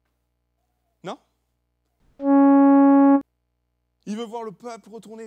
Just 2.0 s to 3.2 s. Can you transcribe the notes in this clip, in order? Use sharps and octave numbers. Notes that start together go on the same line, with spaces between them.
C#4